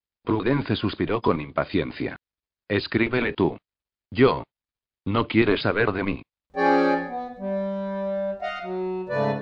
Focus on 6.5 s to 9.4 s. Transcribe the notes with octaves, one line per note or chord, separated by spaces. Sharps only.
F3 C#4 G#4 C#5 D5 G5
B3
G3
D#5 F5 F#5
F#3
G#2 C#3 A3 B4 D5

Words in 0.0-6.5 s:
Prudence suspiró con impaciencia. Escríbele tú. Yo. No quiere saber de mí.